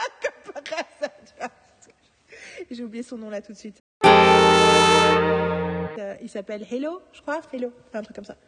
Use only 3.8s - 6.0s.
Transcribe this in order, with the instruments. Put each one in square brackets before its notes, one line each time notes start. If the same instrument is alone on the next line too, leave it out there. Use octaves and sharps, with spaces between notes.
[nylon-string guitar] F2 [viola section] D#3 [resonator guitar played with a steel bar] G#3 G4 [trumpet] A4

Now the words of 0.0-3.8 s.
comme par hasard. J'ai oublié son nom là tout de suite.